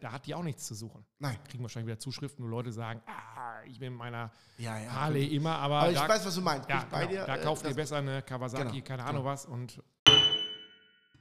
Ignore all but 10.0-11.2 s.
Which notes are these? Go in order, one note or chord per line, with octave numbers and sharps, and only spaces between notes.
F#7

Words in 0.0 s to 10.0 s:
da hat die auch nichts zu suchen. Nein. Kriegen wahrscheinlich wieder Zuschriften, wo Leute sagen, ah, ich bin mit meiner Ja, ja. Harley immer, aber, Aber ich da, weiß, was du meinst. Ja, genau, dir, da äh, kauft ihr besser eine Kawasaki, Genau, keine Ahnung was und